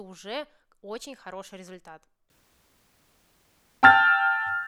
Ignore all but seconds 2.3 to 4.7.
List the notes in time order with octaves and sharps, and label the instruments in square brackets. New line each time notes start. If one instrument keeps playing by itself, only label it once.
[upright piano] G5 A5 E6 F6 G6 A6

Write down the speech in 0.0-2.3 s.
уже очень хороший результат.